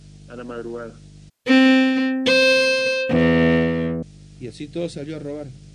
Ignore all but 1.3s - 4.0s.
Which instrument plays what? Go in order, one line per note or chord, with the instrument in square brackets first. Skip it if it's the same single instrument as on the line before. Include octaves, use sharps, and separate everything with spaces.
[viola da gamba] C4
C5
E2